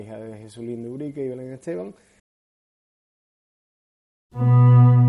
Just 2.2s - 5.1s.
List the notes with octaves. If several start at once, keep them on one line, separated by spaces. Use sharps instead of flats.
B2 B3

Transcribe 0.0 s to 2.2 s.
hija de Jesulín de Ubrique y Belén Esteban,